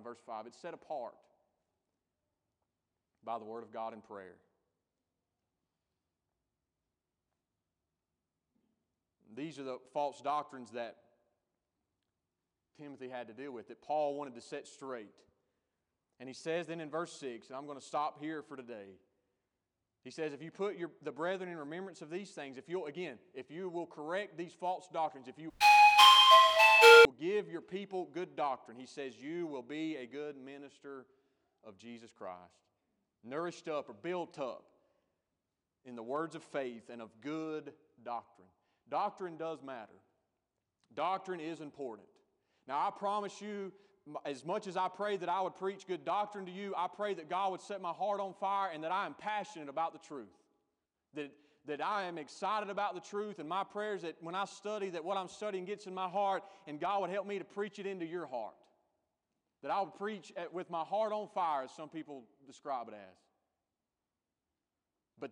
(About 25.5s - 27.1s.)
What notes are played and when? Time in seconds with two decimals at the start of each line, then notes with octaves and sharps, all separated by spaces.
25.61 G#5
25.98 C6
26.31 E5
26.58 A5
26.81 A#4